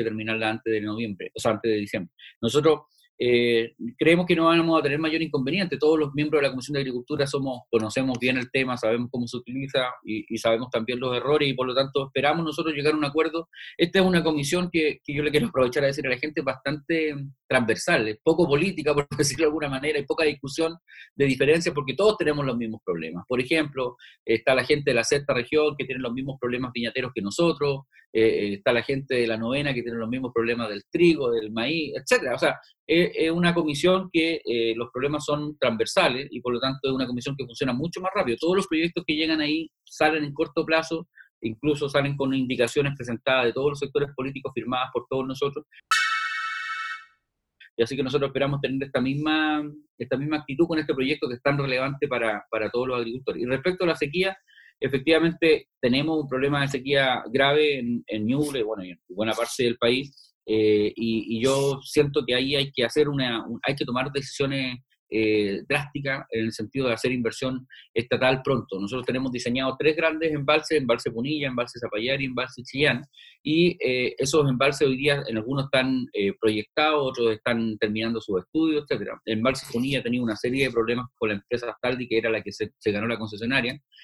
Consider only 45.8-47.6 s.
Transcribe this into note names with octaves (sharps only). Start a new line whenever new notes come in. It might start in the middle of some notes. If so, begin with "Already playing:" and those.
E6 F#6 G6 A6 A#6 C#7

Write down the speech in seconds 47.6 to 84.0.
y así que nosotros esperamos tener esta misma, esta misma actitud con este proyecto que es tan relevante para, para todos los agricultores. Y respecto a la sequía, efectivamente tenemos un problema de sequía grave en, en Ñuble, bueno, y en buena parte del país, eh, y, yo siento que ahí hay que hacer una, hay que tomar decisiones eh, drástica en el sentido de hacer inversión estatal pronto. Nosotros tenemos diseñado tres grandes embalses, embalse Punilla, embalse Zapallar y embalse Chillán, y eh, esos embalses hoy día en algunos están eh, proyectados, otros están terminando sus estudios, etcétera. El embalse Punilla tenido una serie de problemas con la empresa Astaldi, que era la que se, ganó la concesionaria,